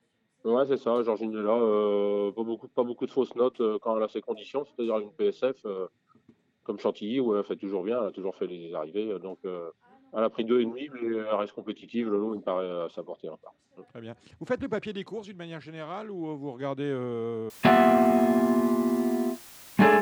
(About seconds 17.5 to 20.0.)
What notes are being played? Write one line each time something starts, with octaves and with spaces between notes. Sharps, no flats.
A#3 B3 F4 G4 E5 F#5
G#3 A3 D4 G#4 A4